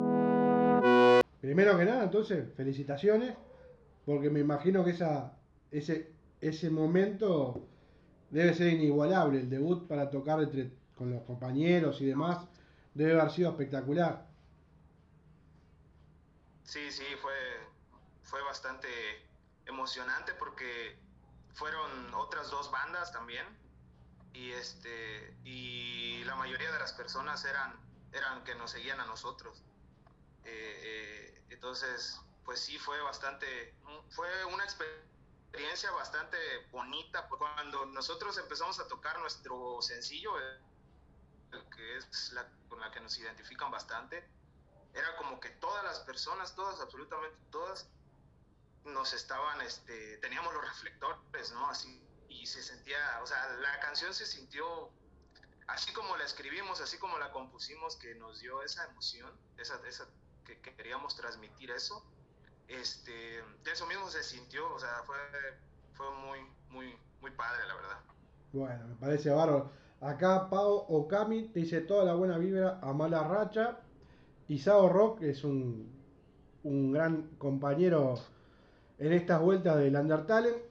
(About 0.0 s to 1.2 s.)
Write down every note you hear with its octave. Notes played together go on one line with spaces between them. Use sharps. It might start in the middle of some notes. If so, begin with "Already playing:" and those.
Already playing: E3 G#3 B3
B2 B3 F#4 B4